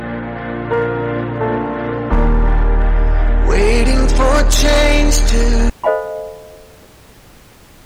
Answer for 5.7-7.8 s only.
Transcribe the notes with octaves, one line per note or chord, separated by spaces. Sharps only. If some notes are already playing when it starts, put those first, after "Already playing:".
A4 C5 D#5 F5 G#5 B5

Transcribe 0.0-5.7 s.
Waiting for change to